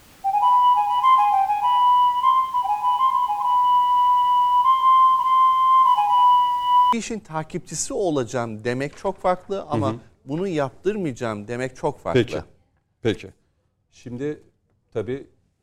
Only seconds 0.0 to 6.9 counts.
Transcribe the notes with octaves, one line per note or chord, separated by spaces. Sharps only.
G5
G#5
B5
G#5
B5
C6
G#5
G5
G#5
B5
C6
B5
G5
G#5
B5
C6
B5
G#5
C6
B5
C6
B5
C6
B5
G#5
B5